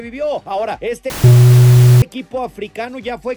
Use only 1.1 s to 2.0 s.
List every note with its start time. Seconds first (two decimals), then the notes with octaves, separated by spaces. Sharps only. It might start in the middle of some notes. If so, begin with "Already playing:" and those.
1.24 B2